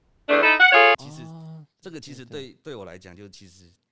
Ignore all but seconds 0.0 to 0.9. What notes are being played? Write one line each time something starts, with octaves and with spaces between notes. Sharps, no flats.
E2 A3 D4
D#4 E4 A4
F#5
F4 G#4 A4 C#5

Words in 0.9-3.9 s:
其实这个其实对对我来讲，就其实。